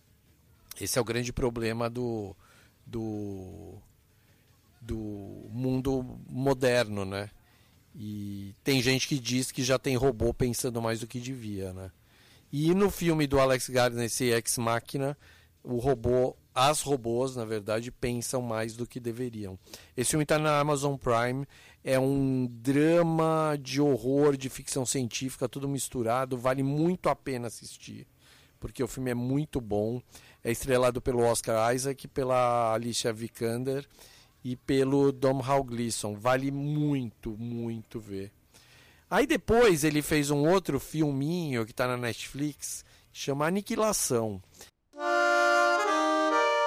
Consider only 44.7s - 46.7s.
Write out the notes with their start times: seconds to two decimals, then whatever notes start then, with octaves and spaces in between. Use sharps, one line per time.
44.96 D4 F4
45.78 G#4
45.86 D#4 G4
46.31 A#4 D5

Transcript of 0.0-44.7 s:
Esse é o grande problema do do do mundo moderno, né? E tem gente que diz que já tem robô pensando mais do que devia, né? E no filme do Alex Garland, esse Ex Machina, o robô, as robôs, na verdade, pensam mais do que deveriam. Esse filme está na Amazon Prime, é um drama de horror, de ficção científica, tudo misturado, vale muito a pena assistir, porque o filme é muito bom. É estrelado pelo Oscar Isaac, pela Alicia Vikander e pelo Domhnall Gleeson. Vale muito, muito ver. Aí depois ele fez um outro filminho que está na Netflix, chama Aniquilação.